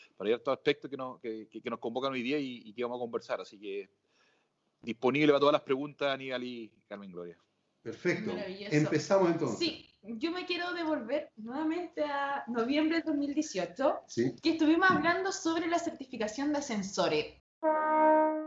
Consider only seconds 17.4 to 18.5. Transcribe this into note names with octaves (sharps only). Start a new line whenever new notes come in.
D#4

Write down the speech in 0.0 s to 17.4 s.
para ir a aspectos que nos, que, nos convocan hoy día y, que vamos a conversar. Así que disponible para todas las preguntas, Aníbal y Carmen Gloria. Perfecto. Empezamos entonces. Sí, yo me quiero devolver nuevamente a noviembre de 2018, que estuvimos hablando sobre la certificación de ascensores.